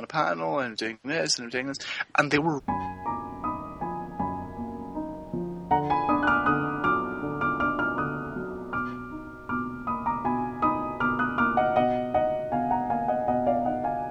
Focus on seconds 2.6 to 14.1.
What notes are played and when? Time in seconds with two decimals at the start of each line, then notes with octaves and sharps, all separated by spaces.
2.68 F#2 G#5 B5
3.06 A#3 A#5 D6
3.44 D#4 B5 D#6
3.81 F3 G#5 B5
4.19 F#2 G#5 B5
4.57 A#3
4.95 D#4
5.33 F3
5.71 D3 F#5 A#5
5.90 G#5 B5
6.09 D4 B5 D#6
6.23 F#6
6.27 D6 F6
6.46 D3 D#6 F#6
6.84 F#3 D6 F6
7.22 D3
7.41 D6 F6
7.60 D4 D6 F6
7.79 D6 F6
7.97 D3 D#6 F#6
8.36 F#3
8.73 B2 D6 F6
9.11 D#4
9.49 B2 D6 F6
9.87 A#3 B5 D#6
10.06 A#5 D6
10.24 B2 G#5 B5
10.62 D#4 B5 D#6
11.00 B2 D6 F6
11.19 D#6 F#6
11.38 A#3 D6 F6
11.57 D#5 F#5
11.76 B2 D#5 F#5
12.14 D#4 D#5 F#5
12.52 B2 F5 G#5
12.71 F#5 A#5
12.90 A#3 F5 G#5
13.08 D#5 F#5
13.28 B2 D#5 F#5
13.46 D5 F5
13.65 D#4 D#5 F#5
13.84 F5 G#5